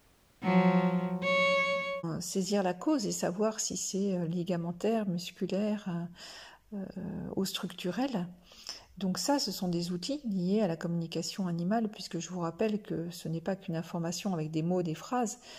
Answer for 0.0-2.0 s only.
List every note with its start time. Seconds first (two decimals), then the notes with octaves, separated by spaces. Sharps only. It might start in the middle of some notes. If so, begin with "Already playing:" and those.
0.43 F3 F#3
1.23 C#5